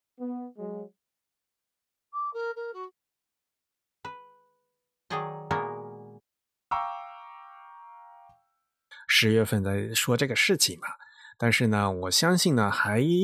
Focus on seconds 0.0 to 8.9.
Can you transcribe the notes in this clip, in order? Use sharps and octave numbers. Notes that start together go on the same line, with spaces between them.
B3
F#3 G#3
D6
A#4
A#4
F#4
B4
D#3 F#3 D#4 G#4 D5 D#5
A#2 G#3 A#3 B3 F#4 A#4
F5 G5 A#5 C#6 D6 E6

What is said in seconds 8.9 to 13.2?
十月份在说这个事情嘛。但是呢，我相信呢，还